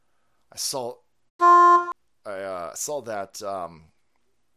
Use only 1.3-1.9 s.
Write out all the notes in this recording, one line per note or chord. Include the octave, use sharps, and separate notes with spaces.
F4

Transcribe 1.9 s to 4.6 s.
I uh, saw that. Um,